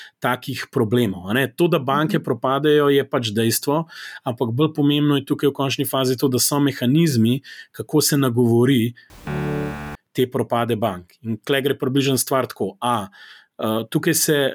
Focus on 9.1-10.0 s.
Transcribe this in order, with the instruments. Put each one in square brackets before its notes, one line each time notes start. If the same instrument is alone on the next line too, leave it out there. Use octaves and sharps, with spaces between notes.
[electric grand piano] D2 [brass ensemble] D3 F#3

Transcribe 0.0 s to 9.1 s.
takih problemov. To, da banke mhm. propadajo, je pač dejstvo, ampak bolj pomembno je tukaj v končni fazi to, da so mehanizmi, kako se nagovori.